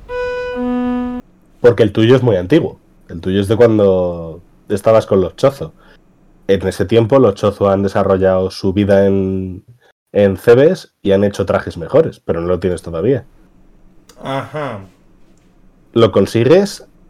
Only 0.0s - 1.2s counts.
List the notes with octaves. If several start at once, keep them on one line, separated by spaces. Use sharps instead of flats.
B4
B3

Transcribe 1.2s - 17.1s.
Porque el tuyo es muy antiguo. El tuyo es de cuando estabas con los Chozo. En ese tiempo los Chozo han desarrollado su vida en, en CBs y han hecho trajes mejores, pero no lo tienes todavía. Ajá. Lo consigues